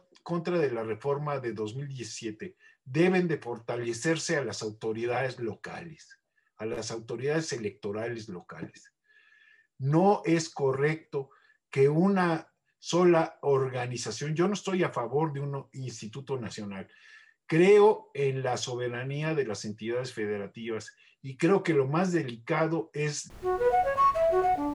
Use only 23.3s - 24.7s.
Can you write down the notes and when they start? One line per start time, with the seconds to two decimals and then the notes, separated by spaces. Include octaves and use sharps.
23.43 F#4
23.59 B4
23.72 F#5
23.85 C#5
23.97 C#6
24.15 E5
24.31 F#4
24.43 F#5
24.57 D4